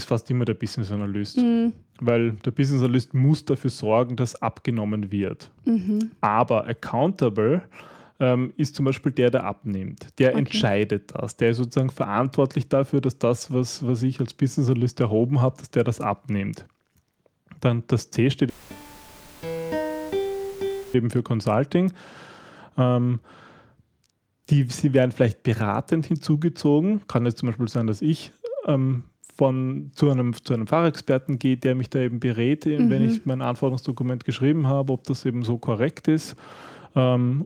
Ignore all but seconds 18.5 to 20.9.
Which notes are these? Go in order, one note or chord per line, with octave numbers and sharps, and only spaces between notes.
D4
E3
D#4
G4
G4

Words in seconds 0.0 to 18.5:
ist fast immer der Business-Analyst, Mhm. weil der Business-Analyst muss dafür sorgen, dass abgenommen wird. Mhm. Aber accountable ähm, ist zum Beispiel der, der abnimmt. Der Okay. entscheidet das. Der ist sozusagen verantwortlich dafür, dass das, was, was ich als Business-Analyst erhoben habe, dass der das abnimmt. Dann das C steht